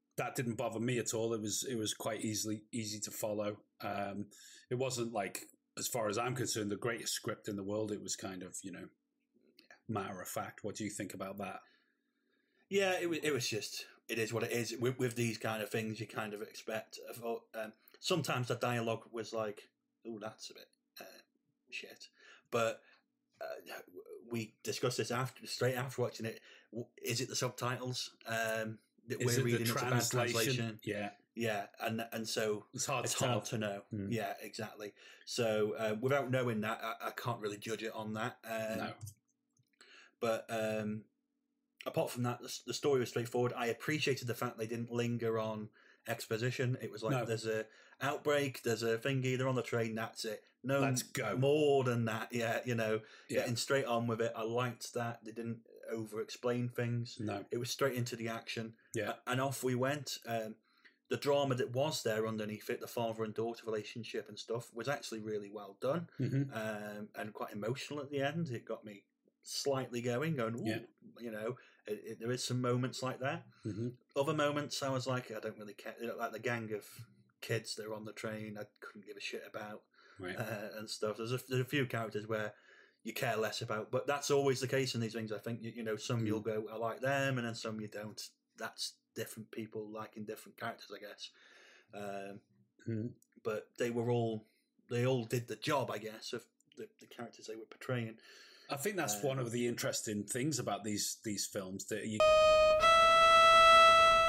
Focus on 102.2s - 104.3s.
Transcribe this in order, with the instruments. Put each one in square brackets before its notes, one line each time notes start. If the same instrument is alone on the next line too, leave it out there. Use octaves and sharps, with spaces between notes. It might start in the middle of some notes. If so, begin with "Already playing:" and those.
Already playing: [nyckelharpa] D#5
E5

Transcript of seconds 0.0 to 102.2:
that didn't bother me at all. It was it was quite easily easy to follow. Um, it wasn't like, as far as I'm concerned, the greatest script in the world. It was kind of you know matter of fact. What do you think about that? Yeah, it was. It was just. It is what it is. With, with these kind of things, you kind of expect. Um, sometimes the dialogue was like, "Oh, that's a bit uh, shit," but uh, we discussed this after, straight after watching it. Is it the subtitles um, that Is we're the reading? It's a bad translation? translation. Yeah, Yeah, and and so it's hard it's to hard to know. Mm. Yeah, exactly. So uh, without knowing that, I, I can't really judge it on that. Um, no, but um, apart from that, the, the story was straightforward. I appreciated the fact they didn't linger on exposition. It was like No. there's a outbreak, there's a thingy, they're on the train. That's it. No, Let's go. more than that. Yeah, you know, Yeah. getting straight on with it. I liked that they didn't over explain things. no, It was straight into the action. Yeah. And off we went. Um, the drama that was there underneath it, the father and daughter relationship and stuff, was actually really well done hmm um, and quite emotional at the end. It got me slightly going, going, Yeah. you know, it, it, there is some moments like that. hmm Other moments, I was like, I don't really care. Like the gang of kids that are on the train, I couldn't give a shit about right. uh, and stuff. There's a, there's a few characters where you care less about, but that's always the case in these things. I think you, you know, some Mm. you'll go, I like them, and then some you don't. That's different people liking different characters, I guess. Um, Hmm. But they were all they all did the job, I guess, of the, the characters they were portraying. I think that's Um, one of the interesting things about these these films that you